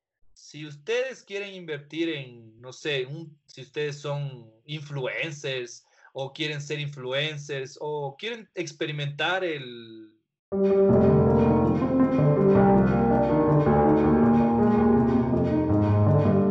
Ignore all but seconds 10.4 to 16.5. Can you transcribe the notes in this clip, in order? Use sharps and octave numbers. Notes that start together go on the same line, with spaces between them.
G3
G3
F1
D3
A#3
D#3
F3
C4
C4
D3
G3
C2
F3
A#3
D4
D#3
D3
D2
D#4
D#2
A#2
A#2
G#3
D#2
C3
C3
F2
D#4
G#2
G#2
D3
G2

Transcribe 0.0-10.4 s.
Si ustedes quieren invertir en, no sé, si ustedes son influencers o quieren ser influencers o quieren experimentar el,